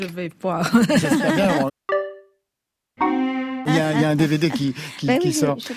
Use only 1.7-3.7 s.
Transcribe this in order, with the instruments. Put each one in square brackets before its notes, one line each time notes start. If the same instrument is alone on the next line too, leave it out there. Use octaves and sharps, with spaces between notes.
[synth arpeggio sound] G4 D5
[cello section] C4 [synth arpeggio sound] D#4 F#4 F#5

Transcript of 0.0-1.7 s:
je vais voir. J'espère bien.